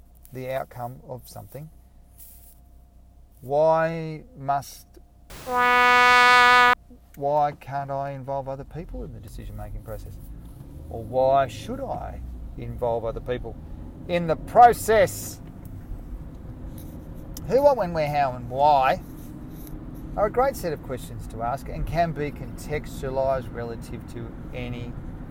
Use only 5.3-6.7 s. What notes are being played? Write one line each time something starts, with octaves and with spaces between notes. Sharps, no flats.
B3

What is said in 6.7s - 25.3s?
why can't I involve other people in the decision making process? Or why should I involve other people in the process? Who, what, when, where, how, and why are a great set of questions to ask and can be contextualized relative to any